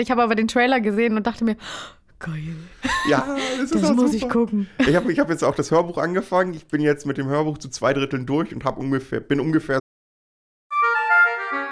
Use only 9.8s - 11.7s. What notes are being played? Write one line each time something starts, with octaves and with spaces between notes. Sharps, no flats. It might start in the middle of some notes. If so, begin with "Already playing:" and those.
D6
A#4
A5
F5
A#4
G4
C#4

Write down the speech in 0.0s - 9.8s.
Ich habe aber den Trailer gesehen und dachte mir, geil, Ja, das ist das muss ich super. gucken. Ich habe ich hab jetzt auch das Hörbuch angefangen. Ich bin jetzt mit dem Hörbuch zu zwei Dritteln durch und hab ungefähr, bin ungefähr